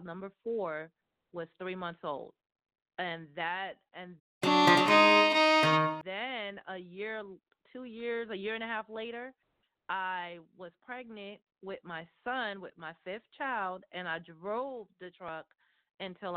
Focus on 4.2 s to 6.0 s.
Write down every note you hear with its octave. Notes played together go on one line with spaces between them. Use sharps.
F#3 D4
F3
F#3
G#3 D#4
D#4
D#3